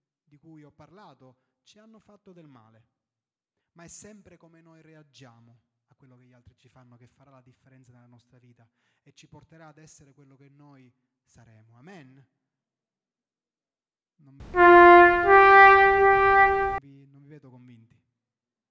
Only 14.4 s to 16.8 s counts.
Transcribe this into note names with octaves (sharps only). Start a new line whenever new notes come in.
F4
G4
G4